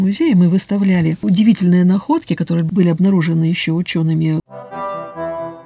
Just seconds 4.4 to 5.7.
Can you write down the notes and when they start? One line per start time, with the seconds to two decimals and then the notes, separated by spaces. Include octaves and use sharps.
4.48 C3 G3 B3
4.70 E2 G3 G4
4.92 C3 E3
5.15 E2 E3 E4
5.37 C3 E3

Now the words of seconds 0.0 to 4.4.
музее, мы выставляли удивительные находки, которые были обнаружены еще учеными